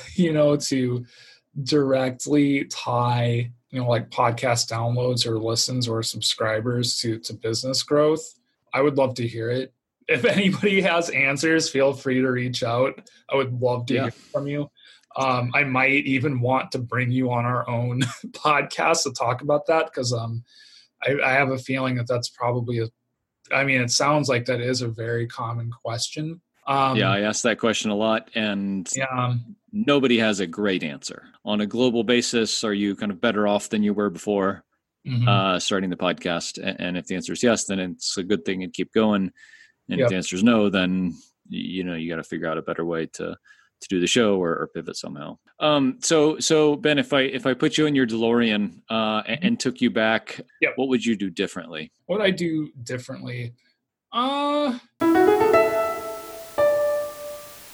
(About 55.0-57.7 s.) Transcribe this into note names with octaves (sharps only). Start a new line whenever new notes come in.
E4
F#4
G#4
A4
E5
D5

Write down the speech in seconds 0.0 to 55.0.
you know, to directly tie, you know, like podcast downloads or listens or subscribers to to business growth, I would love to hear it. If anybody has answers, feel free to reach out. I would love to yeah. hear from you. Um, I might even want to bring you on our own podcast to talk about that because um, I, I have a feeling that that's probably a. I mean, it sounds like that is a very common question um, yeah, I ask that question a lot, and yeah. nobody has a great answer. On a global basis, are you kind of better off than you were before mm-hmm. uh, starting the podcast? And if the answer is yes, then it's a good thing and keep going. And yep. if the answer is no, then you know you got to figure out a better way to to do the show or, or pivot somehow. Um, so so Ben, if I if I put you in your DeLorean uh, and, and took you back, yep. what would you do differently? What I do differently? Uh